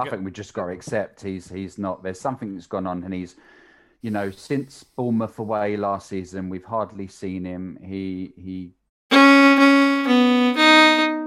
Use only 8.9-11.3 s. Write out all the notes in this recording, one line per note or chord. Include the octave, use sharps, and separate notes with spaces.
C#4
C#4
B3
D#4